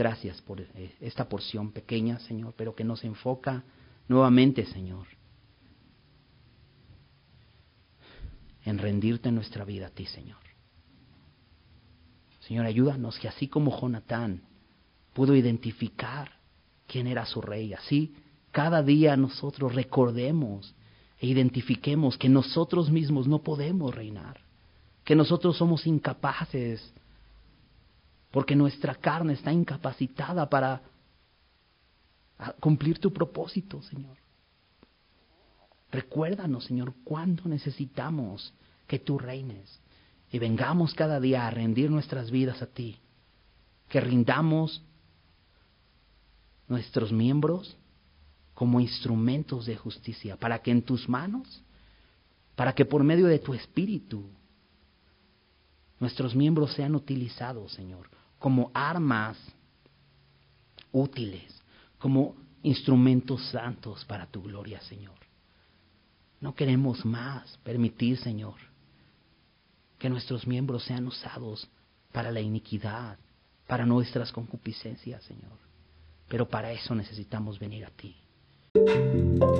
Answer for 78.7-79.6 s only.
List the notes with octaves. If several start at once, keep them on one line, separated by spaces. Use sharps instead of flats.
G3 A4
C3
F2
F2
C5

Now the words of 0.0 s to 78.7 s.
gracias por eh, esta porción pequeña, Señor, pero que nos enfoca nuevamente, Señor, en rendirte nuestra vida a ti, Señor. Señor, ayúdanos que así como Jonatán pudo identificar quién era su rey, así cada día nosotros recordemos e identifiquemos que nosotros mismos no podemos reinar, que nosotros somos incapaces, porque nuestra carne está incapacitada para cumplir tu propósito, Señor. Recuérdanos, Señor, cuándo necesitamos que tú reines y vengamos cada día a rendir nuestras vidas a ti, que rindamos nuestros miembros como instrumentos de justicia, para que en tus manos, para que por medio de tu espíritu, nuestros miembros sean utilizados, Señor, como armas útiles, como instrumentos santos para tu gloria, Señor. No queremos más permitir, Señor, que nuestros miembros sean usados para la iniquidad, para nuestras concupiscencias, Señor. Pero para eso necesitamos venir a ti.